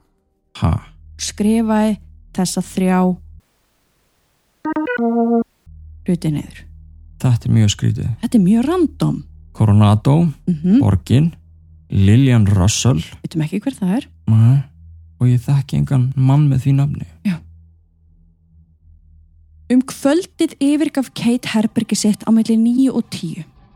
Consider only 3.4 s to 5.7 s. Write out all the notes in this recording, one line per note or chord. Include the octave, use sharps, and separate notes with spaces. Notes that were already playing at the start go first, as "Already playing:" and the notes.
D#4
D#4
B4
A#3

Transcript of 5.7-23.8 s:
hluti niður. Þetta er mjög skrítið Þetta er mjög random. Coronado, Mm Borgin Lillian Russell Vitum ekki hver það er. Nei. og ég þekki engan mann með því nafni Um kvöldið yfirgaf Kate herbergi sitt á melli 9 og 10.